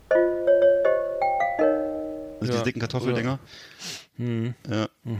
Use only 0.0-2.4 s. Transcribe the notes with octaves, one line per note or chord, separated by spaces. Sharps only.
F4 C5 D#5
C#5
C#5
G4 C5 D#5
G5
F5
D#4 A#4 C#5 D#5